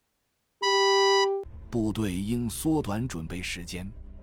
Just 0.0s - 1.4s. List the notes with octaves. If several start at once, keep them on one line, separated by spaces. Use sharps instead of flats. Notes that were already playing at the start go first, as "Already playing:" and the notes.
G4 B5